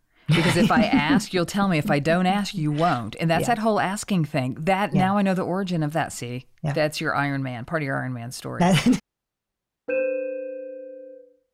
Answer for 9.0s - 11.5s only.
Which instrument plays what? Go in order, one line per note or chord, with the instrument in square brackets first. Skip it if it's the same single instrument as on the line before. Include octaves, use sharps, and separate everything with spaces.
[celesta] D4 B4 C5 G6 D#7 E7